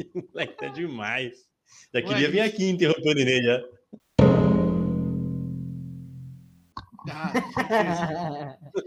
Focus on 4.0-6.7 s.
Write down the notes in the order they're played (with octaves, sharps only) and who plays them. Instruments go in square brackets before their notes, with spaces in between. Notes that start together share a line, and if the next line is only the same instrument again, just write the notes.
[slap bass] F1 G#3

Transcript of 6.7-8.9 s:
Ah.